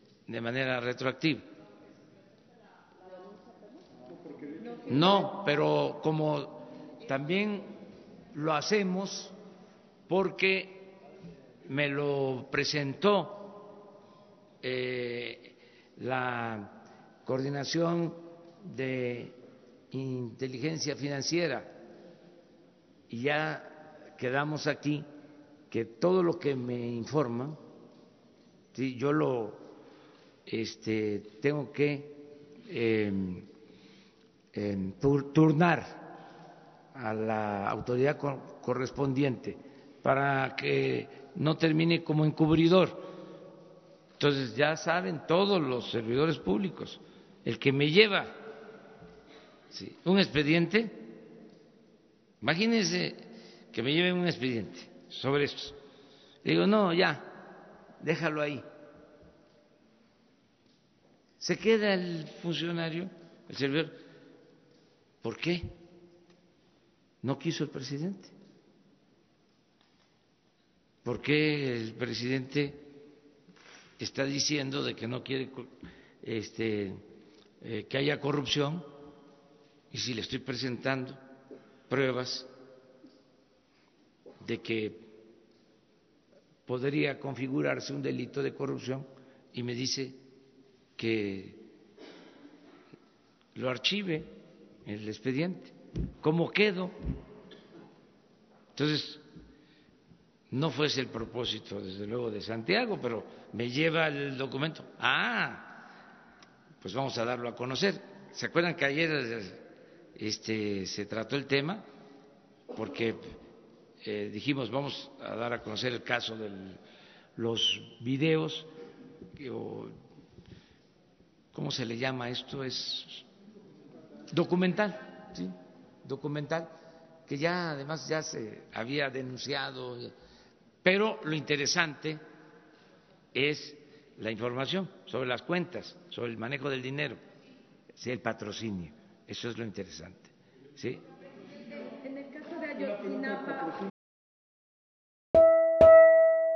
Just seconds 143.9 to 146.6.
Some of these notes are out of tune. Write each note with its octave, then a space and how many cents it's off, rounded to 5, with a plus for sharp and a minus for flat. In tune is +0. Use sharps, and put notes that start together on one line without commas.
E5 -15
E5 -25